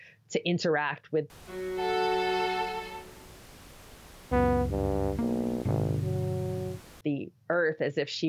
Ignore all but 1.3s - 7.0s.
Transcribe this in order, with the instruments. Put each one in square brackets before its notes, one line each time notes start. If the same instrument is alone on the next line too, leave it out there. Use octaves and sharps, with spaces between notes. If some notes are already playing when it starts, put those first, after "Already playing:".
[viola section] F#3 F#4
[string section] A4 [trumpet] F#5
[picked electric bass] C#2 F#2 [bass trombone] B3
[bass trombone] G2
[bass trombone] B1 [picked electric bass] A#3
[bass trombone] A1 [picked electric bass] G2 B2 D3
[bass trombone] F#3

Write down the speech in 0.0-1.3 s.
to interact with